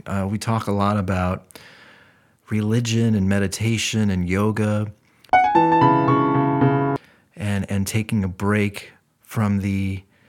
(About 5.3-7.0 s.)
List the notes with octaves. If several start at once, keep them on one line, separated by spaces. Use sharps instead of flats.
F#5
G#5
E3 A5
A5
C#3 B5
C#3 C#6
C#3
C#3